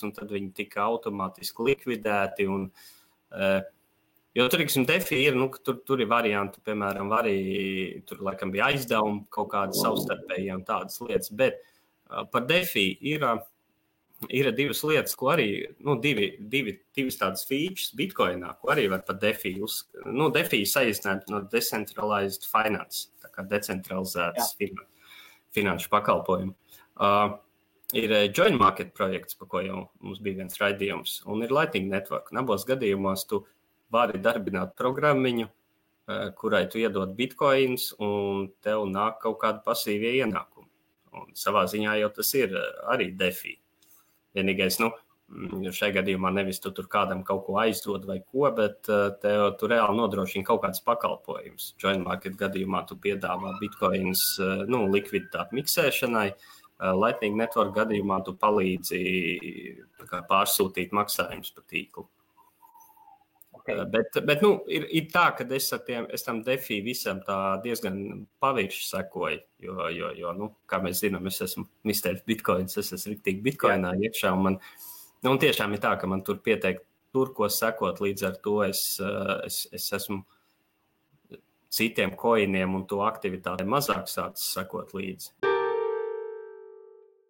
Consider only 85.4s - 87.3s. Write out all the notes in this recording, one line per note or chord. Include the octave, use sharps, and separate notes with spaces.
G4 A4 A#4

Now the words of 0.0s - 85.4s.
un tad viņi tika automātiski likvidēti. Un, uh, jo tur, teiksim, defi ir, nu, tur, tur ir varianti, piemēram, arī tur laikam bija aizdevumi kaut kādi savstarpēji un tādas lietas, bet uh, par defi ir. Uh, ir divas lietas, ko arī, nu, divi, divi, divas tādas features Bitcoinā, ko arī var pat DeFi, uz, nu, DeFi saīsināt no Decentralized Finance, tā kā decentralizētas finan, finanšu pakalpojumu. Uh, ir uh, Joint Market projekts, par ko jau mums bija viens raidījums, un ir Lightning Network. Abos gadījumos tu vari darbināt programmiņu, uh, kurai tu iedod bitkoinus, un tev nāk kaut kādi pasīvie ienākumi. Un savā ziņā jau tas ir uh, arī DeFi. Vienīgais, nu, mm, šajā gadījumā nevis tu tur kādam kaut ko aizdod vai ko, bet uh, tev tu reāli nodrošina kaut kādas pakalpojumus. Joint market gadījumā tu piedāvā bitkoinus, uh, nu, likviditāti miksēšanai. Uh, Lightning network gadījumā tu palīdzi kā, pārsūtīt maksājumus pa tīklu. Okay. Uh, Bet, bet nu, ir, ir tā, ka es, tiem, es tam defī visam diezgan pavirši sekoju. Jo, jo, jo nu, kā mēs zinām, es esmu Mr. Bitcoins, es esmu rīktīgi Bitcoinā iekšā. Un man, nu, un tiešām ir tā, ka man tur pietiek tur, ko sekot. Līdz ar to es, uh, es, es esmu citiem koiniem un to aktivitātei mazāk sācis sekot līdzi.